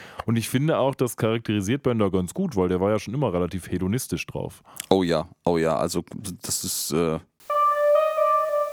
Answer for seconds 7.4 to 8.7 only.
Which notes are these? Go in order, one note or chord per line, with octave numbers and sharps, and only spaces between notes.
D5
D5
D#5
D5
D#5
D5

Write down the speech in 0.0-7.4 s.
Und ich finde auch, das charakterisiert Bender ganz gut, weil der war ja schon immer relativ hedonistisch drauf. Oh ja, oh ja, also das ist äh,